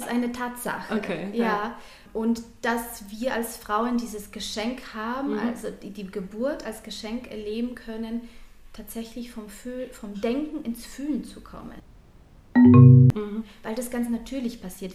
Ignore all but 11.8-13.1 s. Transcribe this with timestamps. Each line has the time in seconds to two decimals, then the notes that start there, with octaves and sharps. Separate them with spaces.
12.56 B3
12.65 G#2
12.74 C3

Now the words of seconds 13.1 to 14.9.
Mhm. Weil das ganz natürlich passiert.